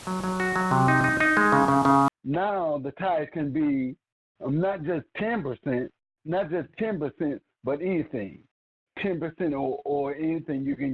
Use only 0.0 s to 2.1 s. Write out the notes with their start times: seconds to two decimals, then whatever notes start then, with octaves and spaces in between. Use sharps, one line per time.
0.07 F#3
0.24 F#3
0.40 F#4
0.56 F#3
0.71 C3
0.88 D#4
1.04 D#4
1.20 D#4
1.37 G#3
1.52 C#3
1.68 C#3
1.85 C#3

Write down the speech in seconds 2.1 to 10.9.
Now the tithe can be um, not just 10%, not just 10%, but anything. 10% or, or anything you can